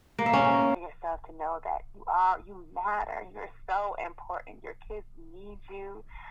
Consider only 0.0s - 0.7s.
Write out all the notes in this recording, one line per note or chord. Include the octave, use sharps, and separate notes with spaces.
A#3
E5
C#4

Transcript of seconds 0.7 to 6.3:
yourself to know that you are, you matter. You're so important. Your kids need you.